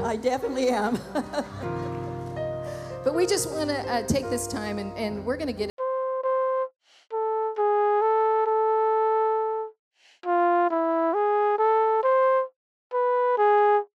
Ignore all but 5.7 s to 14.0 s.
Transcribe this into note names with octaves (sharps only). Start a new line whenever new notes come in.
C5
C5
A4
G#4
A4
A4
F4
E4
G#4
A4
C5
B4
G#4